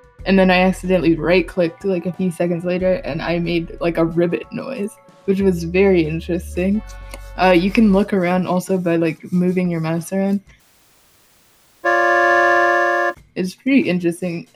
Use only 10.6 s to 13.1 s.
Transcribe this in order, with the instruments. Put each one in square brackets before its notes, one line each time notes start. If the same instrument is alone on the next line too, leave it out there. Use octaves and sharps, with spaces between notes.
[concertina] F4 C#5 D5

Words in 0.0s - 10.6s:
And then I accidentally right clicked like a few seconds later and I made like a ribbit noise, which was very interesting. Uh, you can look around also by like moving your mouse around.